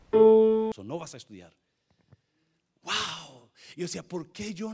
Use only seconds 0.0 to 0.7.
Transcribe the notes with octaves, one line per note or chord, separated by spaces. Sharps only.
A3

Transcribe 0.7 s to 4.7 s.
O no vas a estudiar. Wow. Y yo decía, ¿por qué yo